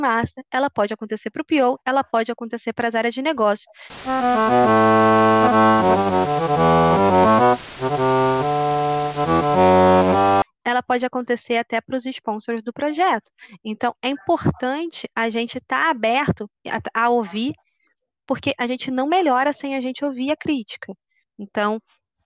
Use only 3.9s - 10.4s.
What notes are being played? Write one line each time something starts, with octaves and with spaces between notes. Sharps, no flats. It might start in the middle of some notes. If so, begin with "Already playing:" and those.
C4
B3
A3
B2 B3
A2 A3
B3
A2 A3
F#2 F#3
A3
G2 G3
F#2 F#3
D3
E3
D3
E2 E3
F#3
G2 G3
F#2 F#3
A2 A3
B2 B3
C3
D3
C3
D3
D3
E2 E3
D3
F#2 F#3
F#3
G2 G3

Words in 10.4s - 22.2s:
ela pode acontecer até para os sponsors do projeto. Então, é importante a gente estar tá aberto a, a ouvir, porque a gente não melhora sem a gente ouvir a crítica. Então,